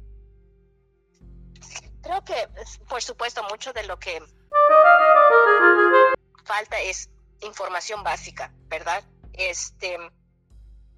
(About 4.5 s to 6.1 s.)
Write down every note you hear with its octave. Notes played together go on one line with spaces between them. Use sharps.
D5
D#5
F5
D#5
D5
A#4
G#4
F4
G#4
C5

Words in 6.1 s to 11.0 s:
falta es información básica, ¿verdad? Este,